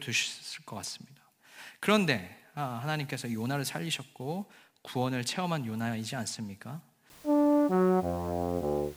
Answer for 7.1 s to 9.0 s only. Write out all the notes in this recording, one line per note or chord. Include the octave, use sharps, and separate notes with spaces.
D4
F#3
F2
D2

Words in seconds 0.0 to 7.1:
두셨을 것 같습니다. 그런데 아, 하나님께서 요나를 살리셨고 구원을 체험한 요나이지 않습니까?